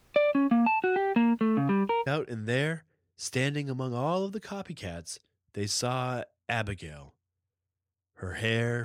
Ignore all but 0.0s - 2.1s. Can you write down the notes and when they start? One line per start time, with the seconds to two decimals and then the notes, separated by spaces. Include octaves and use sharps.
0.16 D5
0.35 C#4
0.51 A#3
0.66 A5
0.84 F#4
0.96 G4
1.16 A#3
1.41 A3
1.57 C#3
1.69 G3
1.89 A#4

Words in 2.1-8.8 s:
out, and there, standing among all of the copycats, they saw Abigail. Her hair